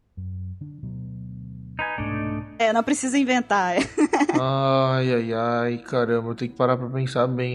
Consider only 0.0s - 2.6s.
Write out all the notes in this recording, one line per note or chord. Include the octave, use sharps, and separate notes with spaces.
F#2
D3 D4
D2 B2 F#3
D#4 B4 G#5
C2 G#2 B2 A3 D4 D#4